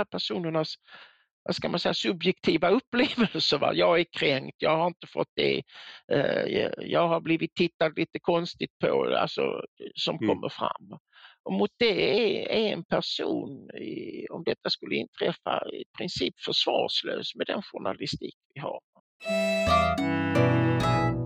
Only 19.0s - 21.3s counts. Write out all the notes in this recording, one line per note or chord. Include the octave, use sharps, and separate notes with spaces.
G3 E5 E6
E2 D5 D#5 F5
G2 E3 C#4 F#5
B2 E4 D5
A#1 G#4 E5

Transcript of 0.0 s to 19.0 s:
personernas vad ska man säga, subjektiva upplevelser. Va? Jag är kränkt, jag har inte fått det, eh, jag har blivit tittad lite konstigt på, alltså, som mm. kommer fram. Och mot det är, en person, om detta skulle inträffa, i princip försvarslös med den journalistik vi har.